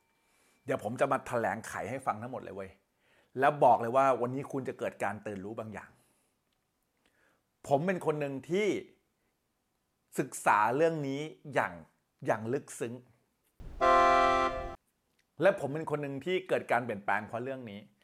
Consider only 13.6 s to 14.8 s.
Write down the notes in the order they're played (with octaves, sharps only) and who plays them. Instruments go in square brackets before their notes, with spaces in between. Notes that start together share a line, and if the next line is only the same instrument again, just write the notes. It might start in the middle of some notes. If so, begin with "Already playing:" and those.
[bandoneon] C4 F4 G4 E5 F5